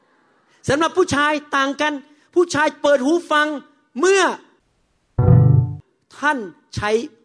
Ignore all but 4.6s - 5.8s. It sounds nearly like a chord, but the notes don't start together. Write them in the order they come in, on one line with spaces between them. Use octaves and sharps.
B2 G2 F3 D3